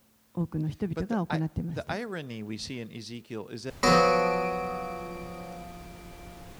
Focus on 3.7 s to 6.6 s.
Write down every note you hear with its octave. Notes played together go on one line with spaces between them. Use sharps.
F3 F#3 B3 F#4 D#6 D7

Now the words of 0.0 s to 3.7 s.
多くの人々が行っています。